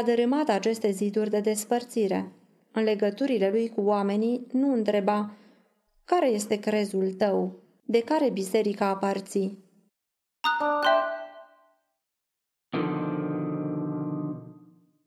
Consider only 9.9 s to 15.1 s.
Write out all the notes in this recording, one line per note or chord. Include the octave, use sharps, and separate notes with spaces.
A#5 D#6 F#6
D4
E5 G5 A5 C6 F#6
B2 D3 D#3 F3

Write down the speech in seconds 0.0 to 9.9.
dărâmat aceste ziduri de despărțire. În legăturile lui cu oamenii nu întreba care este crezul tău, de care biserică aparții.